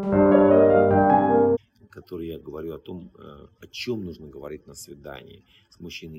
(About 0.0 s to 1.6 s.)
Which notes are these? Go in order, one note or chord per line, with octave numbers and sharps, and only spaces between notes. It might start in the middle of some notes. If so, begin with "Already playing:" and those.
Already playing: G3
G2 C5
G2 C#5
A#3 D#5
G3 F5
G2 G5
C3 G#5
A#3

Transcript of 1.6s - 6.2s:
который я говорю о том, э, о чем нужно говорить на свидании с мужчиной.